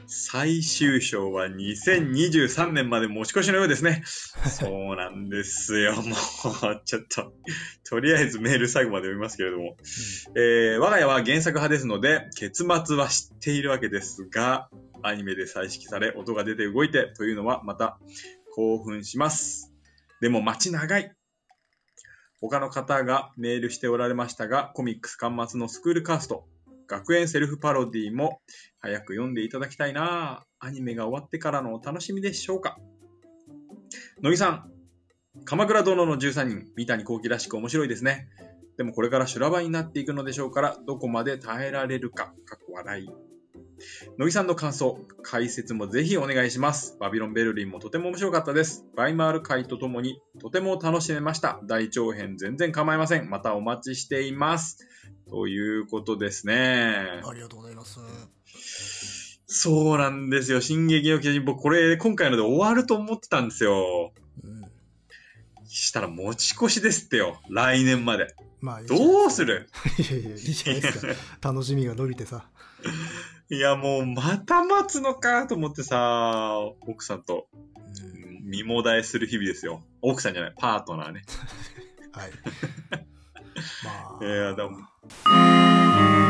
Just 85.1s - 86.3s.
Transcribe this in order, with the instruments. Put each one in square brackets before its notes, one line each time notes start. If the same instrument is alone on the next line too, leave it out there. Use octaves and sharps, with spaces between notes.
[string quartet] F3 G#3 C4 F4 [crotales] D#6
[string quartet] G#2 D#3 G3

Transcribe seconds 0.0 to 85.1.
最終章は2023年まで持ち越しのようですね。そうなんですよ。もう、ちょっと、とりあえずメール最後まで読みますけれども。えー、我が家は原作派ですので、結末は知っているわけですが、アニメで再識され、音が出て動いてというのはまた興奮します。でも待ち長い。他の方がメールしておられましたが、コミックス端末のスクールカースト、学園セルフパロディも早く読んでいただきたいなアニメが終わってからのお楽しみでしょうか乃木さん、鎌倉殿の13人、三谷幸喜らしく面白いですね。でもこれから修羅場になっていくのでしょうから、どこまで耐えられるか、かっこ笑い。乃木さんの感想、解説もぜひお願いします。バビロンベルリンもとても面白かったです。バイマール会とともにとても楽しめました。大長編全然構いません。またお待ちしています。ということですね。ありがとうございます。そうなんですよ。進撃の巨人、僕これ今回ので終わると思ってたんですよ。うん。したら持ち越しですってよ。来年まで。まあいいどうする？いやいや、いいじゃないですか。楽しみが伸びてさ。いや、もうまた待つのかと思ってさ、奥さんとうん。見もだえする日々ですよ。奥さんじゃない、パートナーね。はい。まあ。いやでも